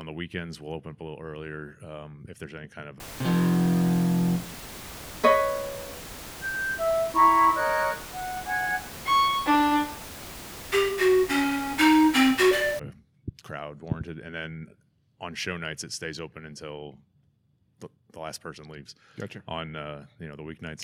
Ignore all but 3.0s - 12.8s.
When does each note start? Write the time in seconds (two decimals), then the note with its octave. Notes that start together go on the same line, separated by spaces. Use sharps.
3.20 C3 F3
5.24 B4 C#5 D#5
6.41 G6
6.76 E5
7.14 E4 A#5 B5 C#6
7.55 A#4 C#5 D#5 F#6
8.12 F#5
8.46 F#5 G#5 G#6
9.06 C#6
9.46 D4
10.72 G4
10.98 F#4
11.29 C#4
11.78 D#4
12.14 C4
12.38 F#4
12.52 D5